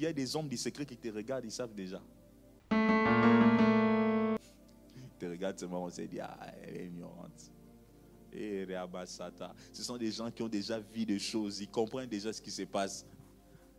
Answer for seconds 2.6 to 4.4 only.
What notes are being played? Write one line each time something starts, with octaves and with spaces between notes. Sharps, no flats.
A3
A3
A#2
A#3
A3
A3